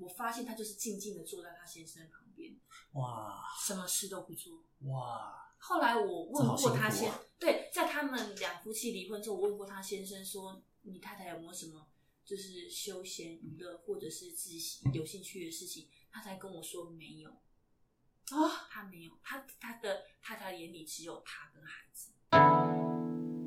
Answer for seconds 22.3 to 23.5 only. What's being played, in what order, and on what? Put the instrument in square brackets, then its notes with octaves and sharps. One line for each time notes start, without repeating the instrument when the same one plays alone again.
[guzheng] D3 E3 B3 E4